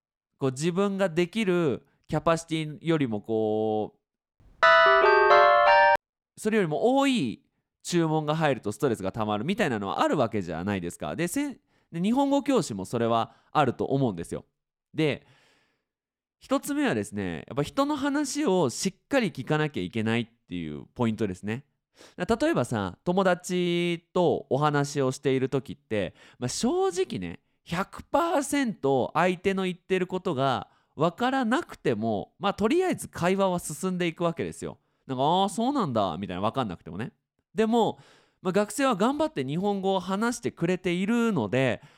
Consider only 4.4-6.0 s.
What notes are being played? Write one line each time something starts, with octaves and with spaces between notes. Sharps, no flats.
E5 B5 D#6 E6 F#6 A6
G4
F#4 G#4 D#5 A5 G6
D5 F5 C6 C#6 E6 F6
D5 G5 A#5 G6 A6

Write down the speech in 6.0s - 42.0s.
うそれよりも多い注文が入るとストレスがたまるみたいなのはあるわけじゃないですか。で日本語教師もそれはあると思うんですよ。で 1つ目はですねやっぱ人の話をしっかり聞かなきゃいけないっていうポイントですね。例えばさ友達とお話をしている時って、まあ、正直ね100%相手の言ってることが分からなくてもまあとりあえず会話は進んでいくわけですよ。なんかああそうなんだみたいな分かんなくてもね。でも、まあ、学生は頑張って日本語を話してくれているので